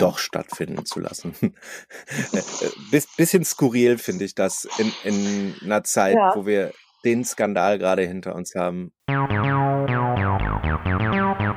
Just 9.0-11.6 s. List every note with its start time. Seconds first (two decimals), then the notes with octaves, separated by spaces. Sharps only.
9.08 C#3
9.30 G#2
9.44 C#3
9.88 B2
10.17 G2
10.40 G#1
10.63 D#2
10.85 F#2
11.00 A2
11.12 G3
11.40 G#2